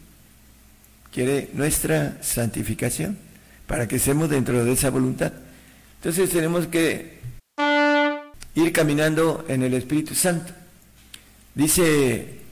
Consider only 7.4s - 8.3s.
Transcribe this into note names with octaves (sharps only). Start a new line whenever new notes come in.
D4